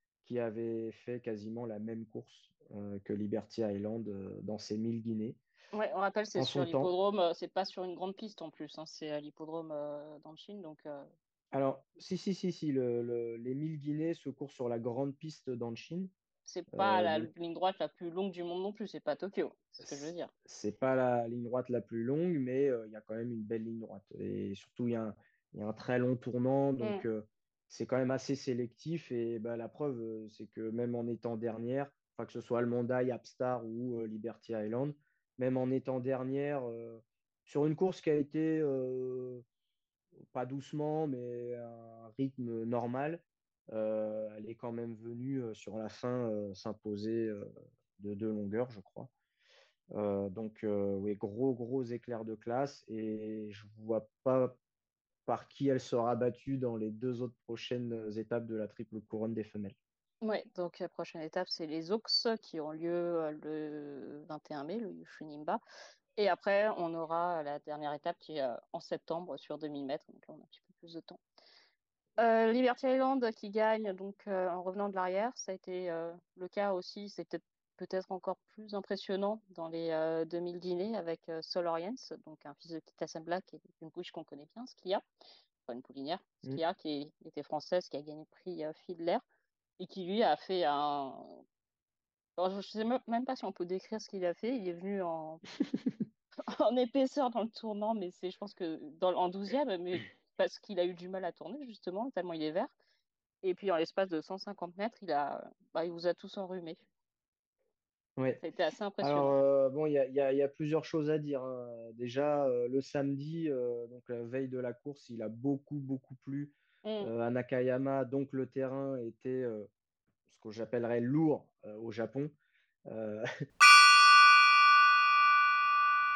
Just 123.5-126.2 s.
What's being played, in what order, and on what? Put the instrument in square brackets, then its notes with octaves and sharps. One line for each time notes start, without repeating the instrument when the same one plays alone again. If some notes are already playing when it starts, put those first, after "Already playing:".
[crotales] D6 D#6 F#6 B6 D7 D#7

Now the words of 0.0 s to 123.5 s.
qui avait fait quasiment la même course que Liberty Island dans ses 1000 Guinées. Ouais, on rappelle, c'est sur l'hippodrome, c'est pas sur une grande piste en plus, hein, c'est à l'hippodrome dans le Chine, donc Alors, si, si, si, si, le, le- les 1000 Guinées se courent sur la grande piste d'Anchin. C'est pas Euh, la ligne droite la plus longue du monde non plus, c'est pas Tokyo, c'est ce que je veux dire. c'est pas la ligne droite la plus longue, mais euh, il y a quand même une belle ligne droite. Et surtout, il y a un, il y a un très long tournant, Mm. donc euh, c'est quand même assez sélectif. Et bah, la preuve, c'est que même en étant dernière, que ce soit Almondaï, Upstar ou Liberty Island, même en étant dernière, sur une course qui a été pas doucement, mais à un rythme normal, euh, elle est quand même venue euh, sur la fin euh, s'imposer de deux longueurs, je crois. Donc, oui, gros, gros éclair de classe. Et je ne vois pas par qui elle sera battue dans les deux autres prochaines étapes de la triple couronne des femelles. Ouais, donc la prochaine étape, c'est les Oaks qui ont lieu le 21 mai, le Yushinimba. Et après, on aura la dernière étape qui est en septembre sur 2000 mètres, donc là, on a un petit peu plus de temps. Euh, Liberty Island qui gagne donc euh, en revenant de l'arrière, ça a été euh, le cas aussi, c'est peut-être encore plus impressionnant dans les euh, 2000 dîners avec euh, Sol Oriens, donc un fils de Kit Assembla qui est une pouliche qu'on connaît bien, Skia, enfin une poulinière, Mm. Skia qui était française, qui a gagné le prix euh, Fiedler et qui lui a fait un... Alors, je ne sais me- même pas si on peut décrire ce qu'il a fait, il est venu en, en épaisseur dans le tournant, mais c'est je pense que dans, en douzième, mais parce qu'il a eu du mal à tourner justement, tellement il est vert. Et puis, en l'espace de 150 mètres, il a, bah, il vous a tous enrhumés. Ouais. Ça a été assez Alors, impressionnant. euh, bon, il y a, il y a- il y a plusieurs choses à dire. hein. Déjà, euh, le samedi, euh, donc la veille de la course, il a beaucoup, beaucoup plu Mm, euh, à Nakayama. Donc, le terrain était euh, ce que j'appellerais lourd euh, au Japon, euh,